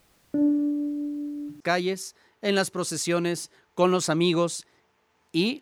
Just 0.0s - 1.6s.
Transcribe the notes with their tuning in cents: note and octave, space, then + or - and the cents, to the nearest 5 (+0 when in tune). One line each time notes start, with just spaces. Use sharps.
D4 -10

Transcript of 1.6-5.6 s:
calles, en las procesiones, con los amigos y